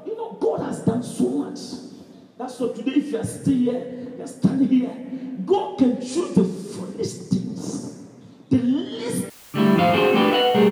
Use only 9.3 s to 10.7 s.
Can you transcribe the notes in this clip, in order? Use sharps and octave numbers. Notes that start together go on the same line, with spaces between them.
D3 G3 A3 E4
F2 A2 D#3 A3 C5 F5
C4 D4 F#4 G#4 A4 C5
A3 A#3 D4 G4 A4 B4
B4 D#5 E5 F#5
B1 G3 A3 G#4 A#4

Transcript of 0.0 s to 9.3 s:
you know, God has done so much. That's why today, if you are still here, you are standing here, God can choose the foolish things, the least